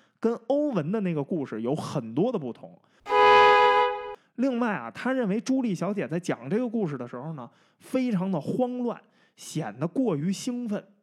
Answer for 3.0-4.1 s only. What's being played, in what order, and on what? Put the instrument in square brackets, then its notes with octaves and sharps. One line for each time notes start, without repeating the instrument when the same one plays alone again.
[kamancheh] G#4 B4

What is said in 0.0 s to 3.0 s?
跟欧文的那个故事有很多的不同。